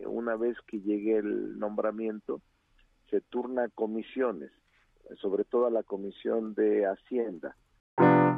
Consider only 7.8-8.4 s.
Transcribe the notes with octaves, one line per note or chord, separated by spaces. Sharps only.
C3 F3 B3 D4